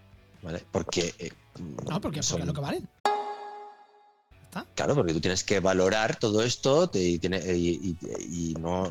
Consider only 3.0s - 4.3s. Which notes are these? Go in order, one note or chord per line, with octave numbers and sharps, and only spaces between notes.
G#4